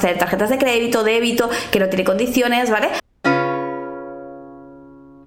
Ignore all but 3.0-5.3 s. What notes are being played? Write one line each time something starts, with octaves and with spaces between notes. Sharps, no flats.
C#3 C#4 F4 B4 C#5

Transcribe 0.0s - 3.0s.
tener tarjetas de crédito, débito, que no tiene condiciones, ¿vale?